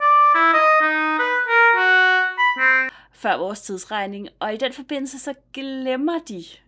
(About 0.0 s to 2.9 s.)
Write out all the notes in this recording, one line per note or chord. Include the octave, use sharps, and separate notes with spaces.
D5
E4
D#5
D#4
B4
A#4
F#4
B5
C4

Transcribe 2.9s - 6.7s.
før vores tidsregning, og i den forbindelse så glemmer de